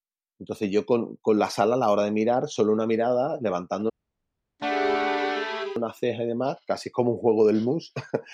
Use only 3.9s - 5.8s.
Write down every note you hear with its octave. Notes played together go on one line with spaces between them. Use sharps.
A3 D4 G4 G#4 F#5 B5